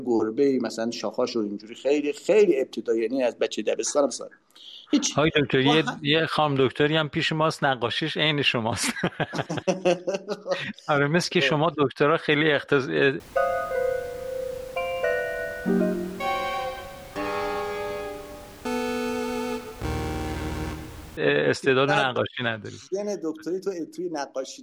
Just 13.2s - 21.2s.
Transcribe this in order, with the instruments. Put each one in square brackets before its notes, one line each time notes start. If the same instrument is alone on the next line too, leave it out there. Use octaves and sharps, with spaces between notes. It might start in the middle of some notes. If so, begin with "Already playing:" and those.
[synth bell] C5 C#5 E5 F5 D#6 F#6
B4 C5
C5 F5 C6 D7 F7
B4 D5 E5 F#6 A#6
F#3 A#3 D#4 G4
F4 G4 D#5
[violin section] F#4 C5 G5 [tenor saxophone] C#5
[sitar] G2 [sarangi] G#4
[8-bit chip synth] B3 A4
A#1 D#2 D#3